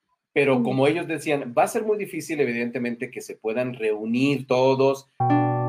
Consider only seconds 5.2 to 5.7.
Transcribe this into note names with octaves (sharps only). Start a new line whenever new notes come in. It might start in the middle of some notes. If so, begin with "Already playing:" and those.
Already playing: B2 G5
D4